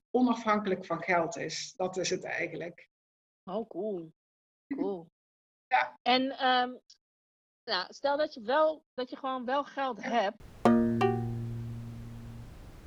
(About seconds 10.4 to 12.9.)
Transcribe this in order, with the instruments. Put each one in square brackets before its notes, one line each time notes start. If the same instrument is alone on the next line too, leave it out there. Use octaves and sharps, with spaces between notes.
[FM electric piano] A#2 [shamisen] A#3 D#5
[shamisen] F#4 G4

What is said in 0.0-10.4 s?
onafhankelijk van geld is. Dat is het eigenlijk. Oh, cool. Cool. Ja. En um, nou, stel dat je, wel, dat je gewoon wel geld hebt,